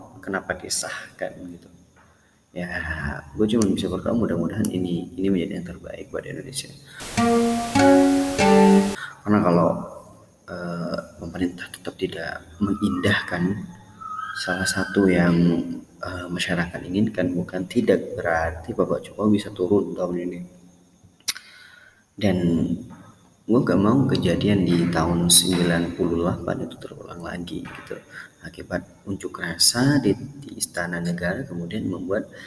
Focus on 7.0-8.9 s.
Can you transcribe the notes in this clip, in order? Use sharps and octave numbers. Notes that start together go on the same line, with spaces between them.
A#3
C#4 F#4
D3 G3 A4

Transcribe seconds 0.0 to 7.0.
kenapa disahkan gitu? Ya gue cuma bisa berdoa mudah-mudahan ini ini menjadi yang terbaik buat Indonesia.